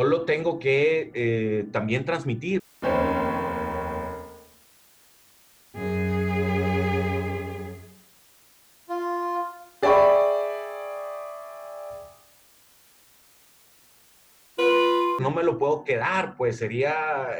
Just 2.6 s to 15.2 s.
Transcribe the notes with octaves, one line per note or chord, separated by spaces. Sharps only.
F1 D#2 C#4 C5
F#2 G#4
F4
G#4 D5 E5 G5 B5 C#6
F4 B4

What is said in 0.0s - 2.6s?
lo tengo que eh, también transmitir,